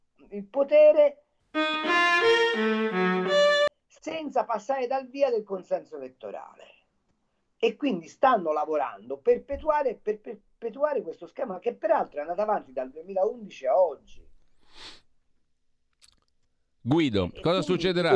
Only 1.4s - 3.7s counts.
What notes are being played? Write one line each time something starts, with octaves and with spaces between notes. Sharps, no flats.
D#4
F4
A#4
A3
F#3
D5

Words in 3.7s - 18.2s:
senza passare dal via del consenso elettorale. E quindi stanno lavorando per perpetuare, per perpetuare questo schema che peraltro è andato avanti dal 2011 a oggi. Guido, cosa succederà?